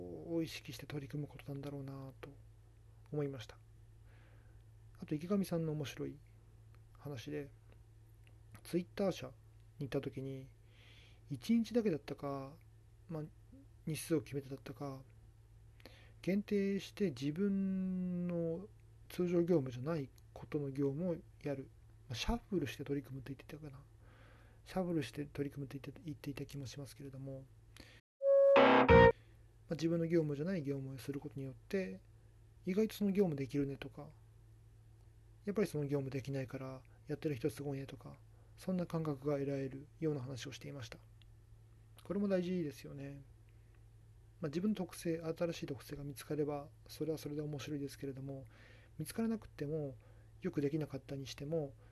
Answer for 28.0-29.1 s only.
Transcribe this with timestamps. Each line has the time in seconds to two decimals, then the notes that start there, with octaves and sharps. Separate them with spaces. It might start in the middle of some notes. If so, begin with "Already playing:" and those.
28.22 C#5
28.57 C3 B4
28.90 A#1 D#2 A#4 C5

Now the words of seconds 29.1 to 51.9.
ま、自分の業務じゃない業務をすることによって意外とその業務できるねとかやっぱりその業務できないからやってる人すごいねとかそんな感覚が得られるような話をしていました。これも大事ですよね、まあ、自分の特性新しい特性が見つかればそれはそれで面白いですけれども見つからなくてもよくできなかったにしても